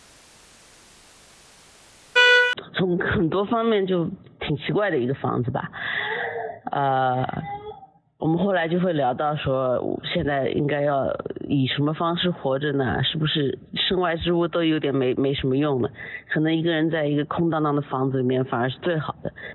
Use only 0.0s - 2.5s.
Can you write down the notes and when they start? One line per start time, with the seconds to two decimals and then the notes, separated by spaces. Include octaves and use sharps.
2.16 B4